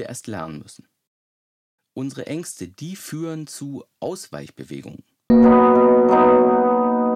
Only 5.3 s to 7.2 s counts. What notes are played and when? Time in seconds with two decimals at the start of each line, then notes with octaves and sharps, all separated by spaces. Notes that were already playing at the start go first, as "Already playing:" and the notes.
Already playing: B2 A#3
5.42 F#3 B3 D#4
5.75 B2
6.09 F#3 B3 D#4